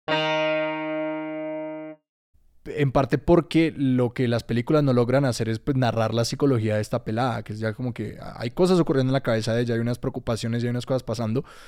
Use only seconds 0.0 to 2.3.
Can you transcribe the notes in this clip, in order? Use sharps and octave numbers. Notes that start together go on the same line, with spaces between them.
D#3 D#4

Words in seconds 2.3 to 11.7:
en parte porque lo que las películas no logran hacer es pues, narrar la psicología de esta pelada, que es ya como que hay cosas ocurriendo en la cabeza de ella, hay unas preocupaciones y hay unas cosas pasando